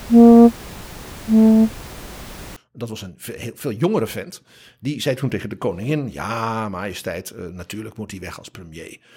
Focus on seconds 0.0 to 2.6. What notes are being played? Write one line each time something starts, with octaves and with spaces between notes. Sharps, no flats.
A#3
A3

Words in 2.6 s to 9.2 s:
dat was een heel veel jongere vent, die zei toen tegen de koningin: Ja, majesteit, eh, natuurlijk moet hij weg als premier.